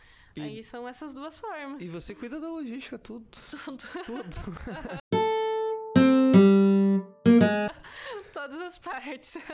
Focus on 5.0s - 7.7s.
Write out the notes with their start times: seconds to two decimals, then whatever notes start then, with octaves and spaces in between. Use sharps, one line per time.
5.12 A4
5.96 C4
6.34 G3
7.26 A#3
7.41 G#3